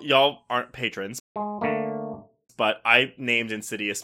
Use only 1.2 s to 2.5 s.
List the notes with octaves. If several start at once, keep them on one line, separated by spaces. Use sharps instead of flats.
G#3
D3 A3 A#3